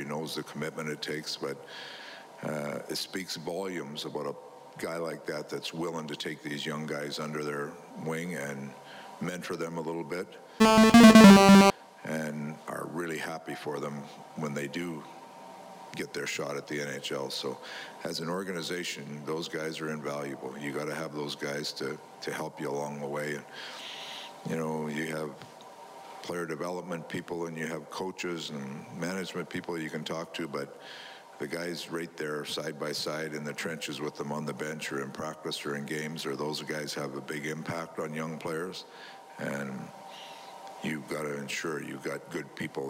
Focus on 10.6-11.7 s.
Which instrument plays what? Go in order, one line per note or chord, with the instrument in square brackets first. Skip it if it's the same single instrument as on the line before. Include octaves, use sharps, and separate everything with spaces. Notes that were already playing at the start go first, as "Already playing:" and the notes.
Already playing: [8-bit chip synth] A3
A#3
A3
A3
G3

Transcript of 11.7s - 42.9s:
and are really happy for them when they do get their shot at the NHL. So as an organization, those guys are invaluable. You got to have those guys to, to help you along the way. And, you know, you have player development people and you have coaches and management people you can talk to, but the guys right there side by side in the trenches with them on the bench or in practice or in games or those guys have a big impact on young players and you've got to ensure you've got good people